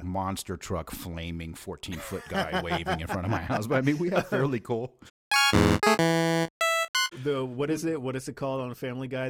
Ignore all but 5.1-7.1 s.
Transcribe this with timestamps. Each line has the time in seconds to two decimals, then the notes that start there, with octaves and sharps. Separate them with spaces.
5.31 G#5 C#6 F6
5.53 E2 G#2
5.83 A3 G#4
5.99 E3
6.61 E5
6.95 C6 F#6